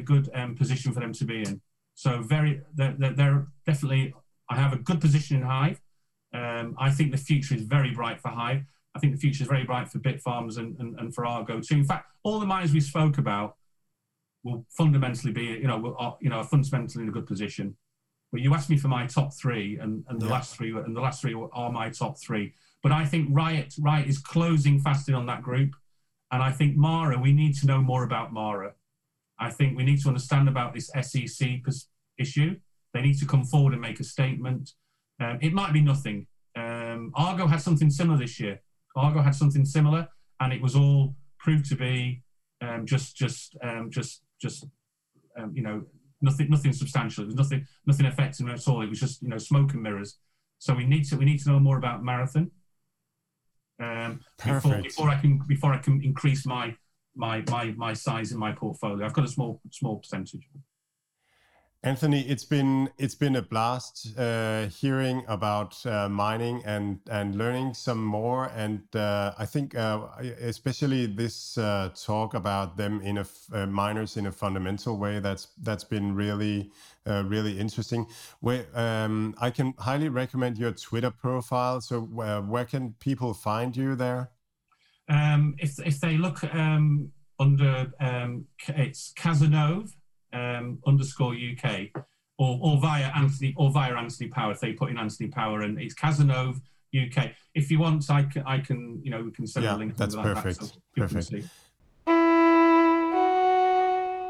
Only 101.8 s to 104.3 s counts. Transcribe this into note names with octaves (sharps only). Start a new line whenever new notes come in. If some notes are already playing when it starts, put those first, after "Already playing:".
E4
F#4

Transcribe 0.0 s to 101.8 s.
good um, position for them to be in. So very, they're, they're, definitely. I have a good position in Hive. Um, I think the future is very bright for Hive. I think the future is very bright for Bitfarms and, and, and for Argo too. In fact, all the miners we spoke about will fundamentally be, you know, will, you know, are fundamentally in a good position. But you asked me for my top three, and, and the yeah. last three and the last three are my top three. But I think Riot Riot is closing fast in on that group, and I think Mara. We need to know more about Mara. I think we need to understand about this SEC issue. They need to come forward and make a statement. Um, it might be nothing. Um, Argo had something similar this year. Argo had something similar, and it was all proved to be um, just, just, um, just, just, um, you know, nothing nothing substantial. was nothing nothing affecting at all. It was just you know smoke and mirrors. So we need to we need to know more about marathon um, before, before I can before I can increase my my my my size in my portfolio. I've got a small small percentage. Anthony, it's been it's been a blast uh, hearing about uh, mining and and learning some more. And uh, I think uh, especially this uh, talk about them in a uh, miners in a fundamental way. That's that's been really really interesting. Where um, I can highly recommend your Twitter profile. So where can people find you there? Um, if if they look um, under um, it's Casanova um, underscore UK or, or via Anthony or via Anthony Power if they put in Anthony Power and it's Casanova UK. If you want, I can, I can you know we can send Yeah, a link. that's under that, perfect. so Perfect.